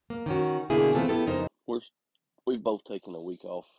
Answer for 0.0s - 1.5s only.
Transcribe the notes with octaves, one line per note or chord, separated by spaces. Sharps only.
A#3
D#3 C#4 F#4
B2 D3 A#3 E4 G#4
E3 A3 B3 C4 F4 A4
B3 E4 G4 A4
F2 C#3 D#4 A#4 C5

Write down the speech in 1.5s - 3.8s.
we're, we've both taken a week off